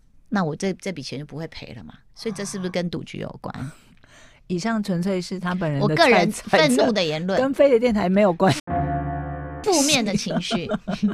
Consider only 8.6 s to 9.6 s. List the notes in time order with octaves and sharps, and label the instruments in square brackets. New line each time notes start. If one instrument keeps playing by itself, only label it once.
[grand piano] D2 C#3 F3